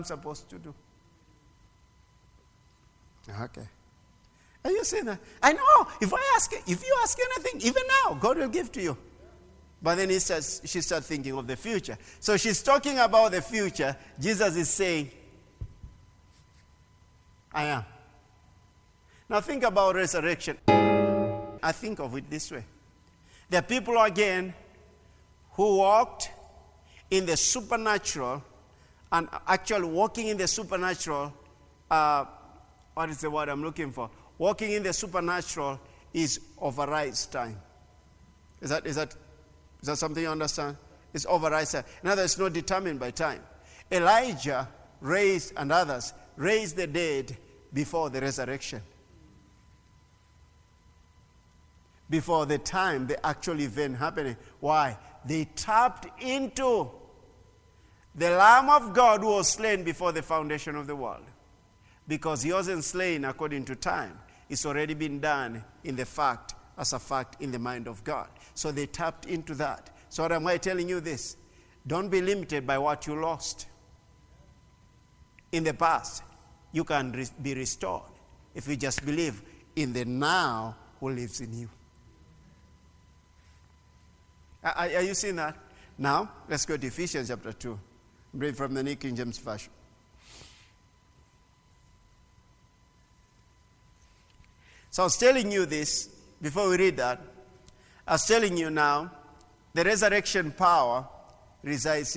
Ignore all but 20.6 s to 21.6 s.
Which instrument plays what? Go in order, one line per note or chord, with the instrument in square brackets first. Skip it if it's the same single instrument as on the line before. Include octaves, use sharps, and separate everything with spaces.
[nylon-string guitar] G#2 G3 E4 F4 G#4